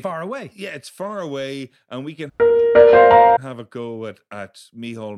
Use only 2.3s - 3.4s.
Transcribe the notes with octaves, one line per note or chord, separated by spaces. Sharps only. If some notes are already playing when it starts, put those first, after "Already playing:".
A#4
A#4 D5
C5 F5
F5 A#5